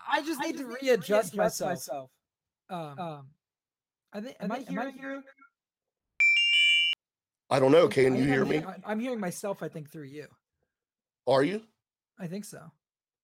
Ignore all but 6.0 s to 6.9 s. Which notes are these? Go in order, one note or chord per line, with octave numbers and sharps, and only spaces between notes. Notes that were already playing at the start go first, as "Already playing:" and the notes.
D7
F7
F#7
F7